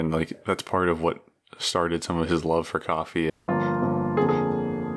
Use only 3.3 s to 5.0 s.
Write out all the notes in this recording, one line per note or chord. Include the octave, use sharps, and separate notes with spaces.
G1 G2 F3 A#3 F4
G1 G2 F3 A#3
F2 D3 F3 A#3 G#4
G#4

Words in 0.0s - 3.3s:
And like, that's part of what started some of his love for coffee.